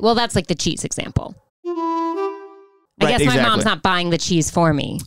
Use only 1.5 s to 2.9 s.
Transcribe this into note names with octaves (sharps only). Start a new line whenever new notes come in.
F4
E4
G4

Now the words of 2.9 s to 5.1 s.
I Right, guess my mom's not buying the cheese for me.